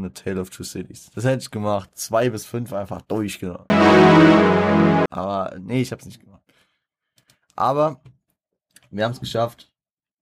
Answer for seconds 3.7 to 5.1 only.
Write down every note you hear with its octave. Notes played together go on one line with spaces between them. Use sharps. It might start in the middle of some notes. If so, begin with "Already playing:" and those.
Already playing: F#2 E3 G#3 E4
D#4 F#4
F#2 E3 G#3